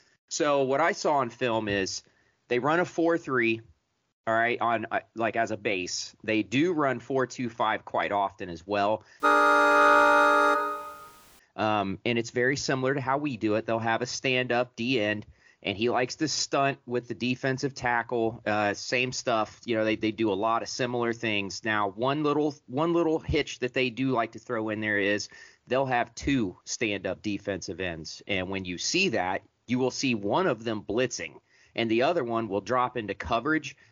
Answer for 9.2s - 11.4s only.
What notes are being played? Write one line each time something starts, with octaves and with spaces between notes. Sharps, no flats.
D4 G#4 A#4 D#6